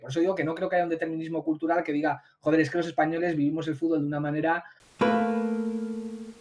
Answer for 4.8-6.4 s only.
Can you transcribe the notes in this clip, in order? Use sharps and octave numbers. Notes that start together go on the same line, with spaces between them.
A3 A#3 B4